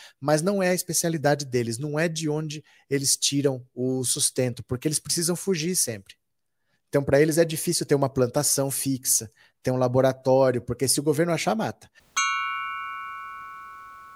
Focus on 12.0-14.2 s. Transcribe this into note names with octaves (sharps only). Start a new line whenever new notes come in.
C#6 E6 F#6 C#7 D7 F7